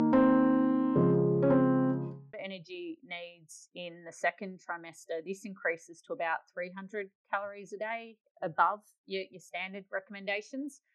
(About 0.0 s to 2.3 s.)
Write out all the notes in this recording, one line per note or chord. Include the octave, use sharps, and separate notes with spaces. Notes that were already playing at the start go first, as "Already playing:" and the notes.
Already playing: D#3 A#3
C4
C#3 F3 G#3
C#4
C4